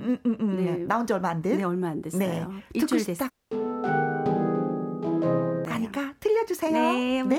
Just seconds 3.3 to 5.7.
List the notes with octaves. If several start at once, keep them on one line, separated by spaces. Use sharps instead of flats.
G#3 B3 A4
D#3 G#3 G4 F#5
D3 E3 G3 B3 G#4
F3
E3 E4 G#4
C3 E3 C5 D#5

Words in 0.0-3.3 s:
음, 음, 음. 네. 나온 지 얼마 안 돼? 네 얼마 안 됐어요. 네. 일주일 됐어요.